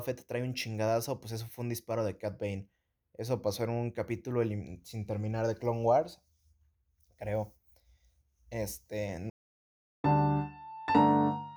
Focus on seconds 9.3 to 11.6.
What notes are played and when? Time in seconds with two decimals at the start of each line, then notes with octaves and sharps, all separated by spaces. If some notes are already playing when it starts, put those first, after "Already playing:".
10.04 D2 D3 G3 D4 A5
10.88 A5
10.95 G2 D3 A3 D4 A#5